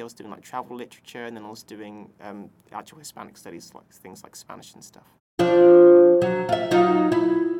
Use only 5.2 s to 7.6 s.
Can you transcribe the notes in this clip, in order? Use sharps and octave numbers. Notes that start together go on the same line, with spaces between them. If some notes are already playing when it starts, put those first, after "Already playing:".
F3 D4 F4
F#3
F4 E5
F#3 D#4 F4
E4